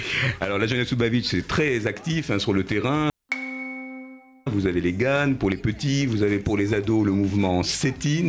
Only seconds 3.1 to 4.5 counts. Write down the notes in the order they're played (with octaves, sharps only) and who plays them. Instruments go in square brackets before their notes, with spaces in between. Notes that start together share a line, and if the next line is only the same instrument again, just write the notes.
[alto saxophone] C4 [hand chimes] C#7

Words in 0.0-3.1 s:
Alors la jeunesse Lubavitch, c'est très actif hein, sur le terrain.